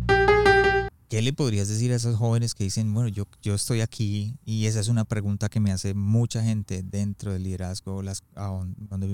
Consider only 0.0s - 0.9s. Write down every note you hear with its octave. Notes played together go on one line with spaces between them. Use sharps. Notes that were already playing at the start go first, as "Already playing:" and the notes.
Already playing: A#1
G4
G#4
G4
G4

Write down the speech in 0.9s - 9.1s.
¿qué le podrías decir a esos jóvenes que dicen, bueno, yo, yo estoy aquí y esa es una pregunta que me hace mucha gente dentro del liderazgo, las, donde me